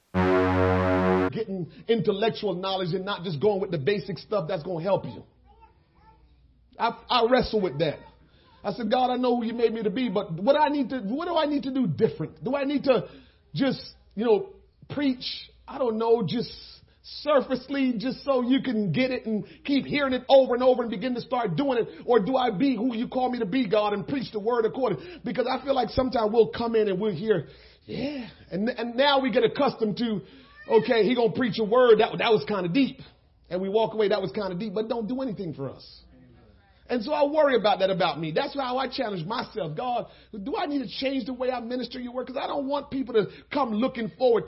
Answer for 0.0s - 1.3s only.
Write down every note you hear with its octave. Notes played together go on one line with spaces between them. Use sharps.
F#2